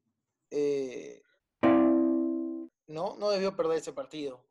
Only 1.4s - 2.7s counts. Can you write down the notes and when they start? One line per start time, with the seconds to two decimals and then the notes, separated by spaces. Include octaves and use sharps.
1.63 C4 E4 D5 F5